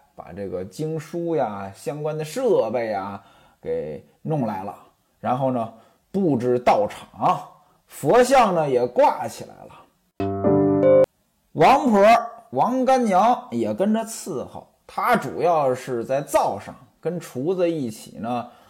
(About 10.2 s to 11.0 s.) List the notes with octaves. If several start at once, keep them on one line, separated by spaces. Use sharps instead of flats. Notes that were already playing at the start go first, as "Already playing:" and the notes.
Already playing: G2
D3 G3 D4
C5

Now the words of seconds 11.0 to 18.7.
王婆王干娘也跟着伺候，她主要是在灶上跟厨子一起呢